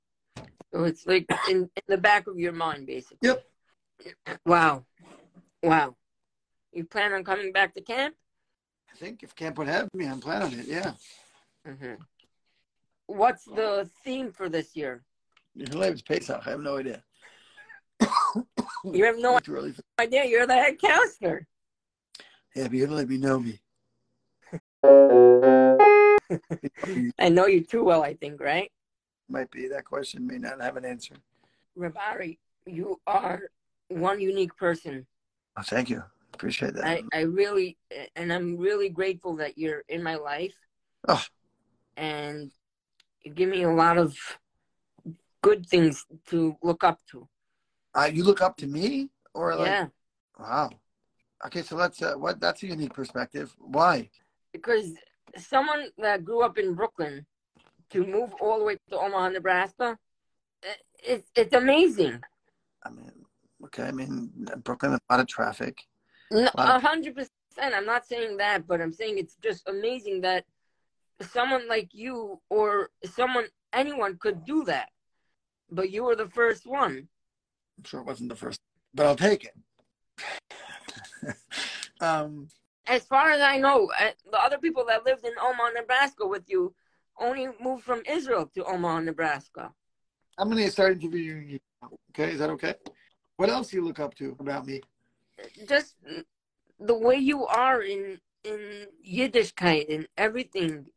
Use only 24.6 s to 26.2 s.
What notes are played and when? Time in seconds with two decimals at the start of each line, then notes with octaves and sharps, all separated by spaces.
24.83 C#3
25.09 B2
25.42 C3
25.79 G#4